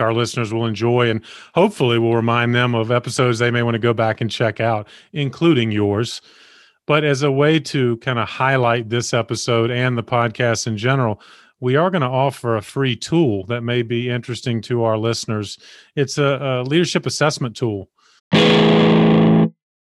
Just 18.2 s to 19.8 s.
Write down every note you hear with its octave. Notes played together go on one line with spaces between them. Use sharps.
E3 A3 E4 G#4 B4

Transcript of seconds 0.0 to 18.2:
our listeners will enjoy and hopefully will remind them of episodes they may want to go back and check out, including yours. But as a way to kind of highlight this episode and the podcast in general, we are going to offer a free tool that may be interesting to our listeners. It's a, a leadership assessment tool.